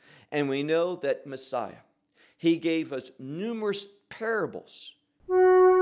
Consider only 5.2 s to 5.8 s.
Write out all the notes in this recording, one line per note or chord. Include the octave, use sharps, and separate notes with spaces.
F#4